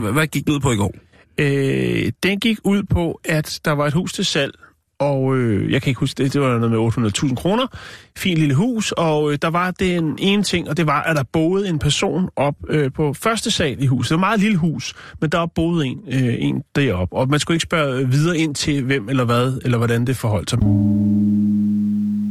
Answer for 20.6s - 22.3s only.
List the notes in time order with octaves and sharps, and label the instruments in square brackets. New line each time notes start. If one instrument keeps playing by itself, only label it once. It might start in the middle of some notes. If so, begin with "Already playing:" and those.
[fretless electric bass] G#2 D4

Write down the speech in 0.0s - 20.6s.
hvad, hvad gik den ud på i går? Øh, den gik ud på, at der var et hus til salg, og øh, jeg kan ikke huske det, det var noget med 800.000 kroner. Fint lille hus, og øh, der var den ene ting, og det var, at der boede en person op øh, på første sal i huset. Det var et meget lille hus, men der boede en, øh, en deroppe, og man skulle ikke spørge videre ind til, hvem eller hvad, eller hvordan det forholdt sig.